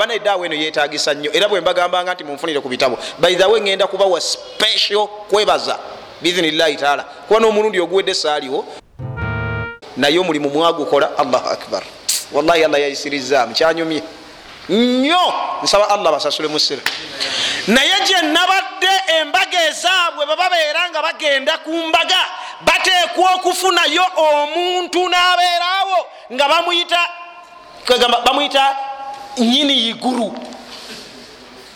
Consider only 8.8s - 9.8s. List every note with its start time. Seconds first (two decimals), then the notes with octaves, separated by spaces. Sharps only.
8.99 A2 C3
9.17 D#2 A2 A#4